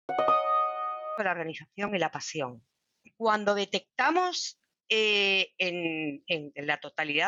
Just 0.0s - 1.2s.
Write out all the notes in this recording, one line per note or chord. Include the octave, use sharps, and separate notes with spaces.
F#5
D#5
D#6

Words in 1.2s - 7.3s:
de la organización y la pasión. Cuando detectamos eh, en, la totalidad